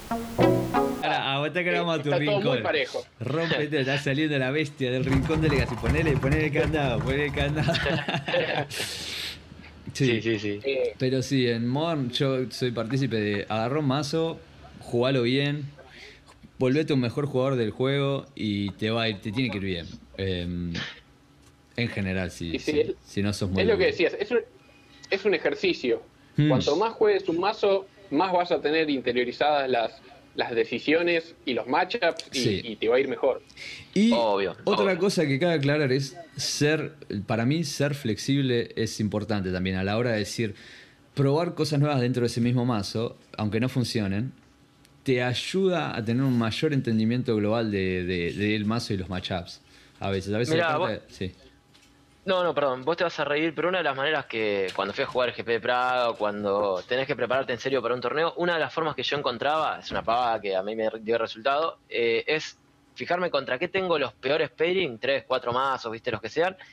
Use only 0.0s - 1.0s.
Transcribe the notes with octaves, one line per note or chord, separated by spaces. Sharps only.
A#3
B2 F3 F#3 C4 E4
B3 C#4 G#4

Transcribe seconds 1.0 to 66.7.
ahora, que eh, vamos a tu está rincón. Todo muy parejo. Rompete, está saliendo la bestia del rincón de Legacy. Ponele, ponele el candado, ponele el candado. sí, sí, sí. Pero sí, en Modern yo soy partícipe de agarrar un mazo, jugalo bien, volvete un mejor jugador del juego y te va a ir, te tiene que ir bien. Em, en general, si, si, no sos muy Es lo que decías, es un, es un ejercicio. Hmm. Cuanto más juegues un mazo, más vas a tener interiorizadas las, las decisiones y los matchups y, te va a ir mejor. Y otra cosa que cabe aclarar es ser, para mí, ser flexible es importante también a la hora de decir, probar cosas nuevas dentro de ese mismo mazo, aunque no funcionen, te ayuda a tener un mayor entendimiento global del de, mazo y los matchups. A veces, a veces sí. No, no, perdón, vos te vas a reír, pero una de las maneras que cuando fui a jugar GP de Praga o cuando tenés que prepararte en serio para un torneo, una de las formas que yo encontraba, es una pavada que a mí me dio resultado, eh, es fijarme contra qué tengo los peores pairing, tres, cuatro mazos, viste, los que sean,